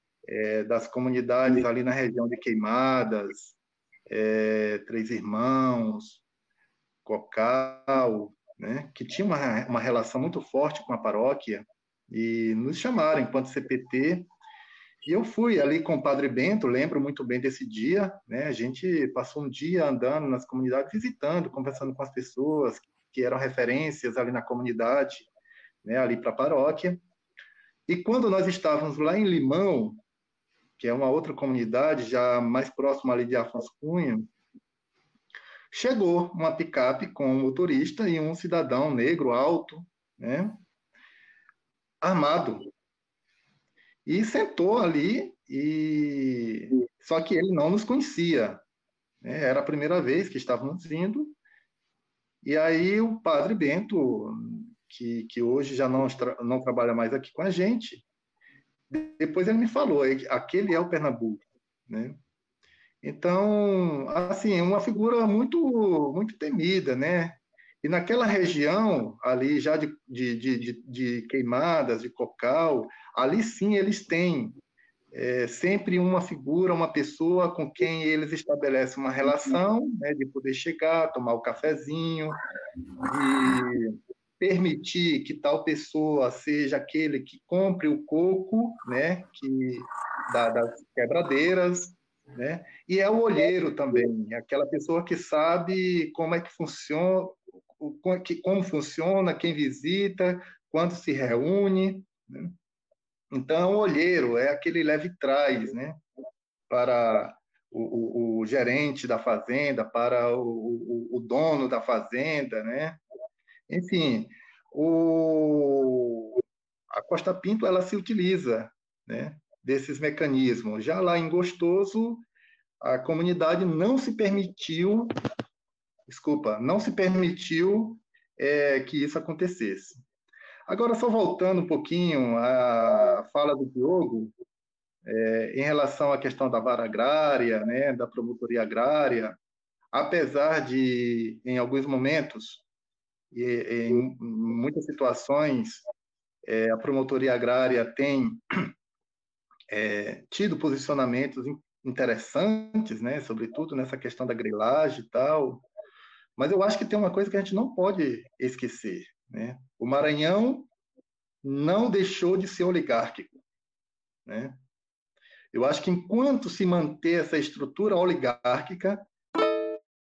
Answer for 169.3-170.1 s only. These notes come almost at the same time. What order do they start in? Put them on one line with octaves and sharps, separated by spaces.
E4 A4 D#5